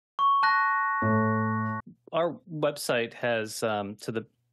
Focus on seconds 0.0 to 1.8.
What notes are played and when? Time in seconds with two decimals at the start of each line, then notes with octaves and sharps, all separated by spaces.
0.19 C#6
0.43 A5 F#6 A#6
1.02 A2